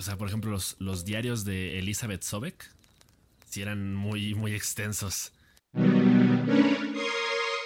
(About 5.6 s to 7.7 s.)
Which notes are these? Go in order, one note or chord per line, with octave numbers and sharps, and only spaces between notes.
B2 D#3 F#3 G3 B3
A3 C#4 D4 A#4 B4 C#5
A#4 C#5 C6 C#6 D#6 C7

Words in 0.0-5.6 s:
sea, por ejemplo, los, los diarios de Elizabeth Sobek sí eran muy, muy extensos